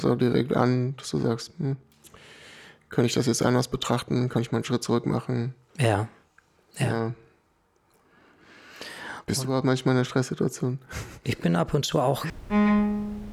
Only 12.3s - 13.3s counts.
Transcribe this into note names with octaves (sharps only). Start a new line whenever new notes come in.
G#3